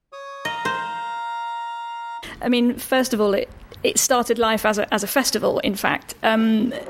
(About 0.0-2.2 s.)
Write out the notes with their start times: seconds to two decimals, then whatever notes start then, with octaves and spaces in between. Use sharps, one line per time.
0.12 C#5 D#6
0.45 D#5 F5 A#5
0.65 C5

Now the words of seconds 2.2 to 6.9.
I mean, first of all, it it started life as a as a festival. In fact, um,